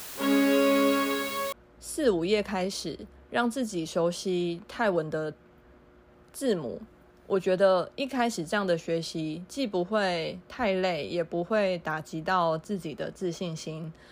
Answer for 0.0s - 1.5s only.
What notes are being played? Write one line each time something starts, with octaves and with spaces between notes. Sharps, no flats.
G#3 C#4 C#5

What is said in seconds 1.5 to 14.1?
四五页开始，让自己熟悉泰文的字母。我觉得一开始这样的学习既不会太累，也不会打击到自己的自信心。